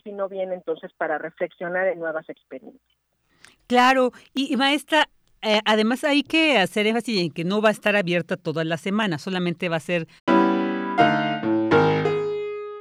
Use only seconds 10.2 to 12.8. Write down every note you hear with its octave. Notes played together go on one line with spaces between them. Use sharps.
G3 B3 C#4 E4
D3 A3 D#4 F5
A2
G#1 D#3 A#4
G#4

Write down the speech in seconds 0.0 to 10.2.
vino bien entonces para reflexionar en nuevas experiencias. Claro, y maestra, eh, además hay que hacer énfasis en que no va a estar abierta toda la semana, solamente va a ser